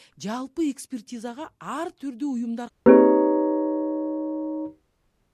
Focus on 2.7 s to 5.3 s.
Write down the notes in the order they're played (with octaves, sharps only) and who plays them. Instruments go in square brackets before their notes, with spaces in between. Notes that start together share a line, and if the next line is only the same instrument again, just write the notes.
[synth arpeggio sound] A#3 C4 G#4 [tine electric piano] D#4 C#5 A#5 [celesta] G4 B4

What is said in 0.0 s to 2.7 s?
жалпы экспертизага ар түрдүү уюмдар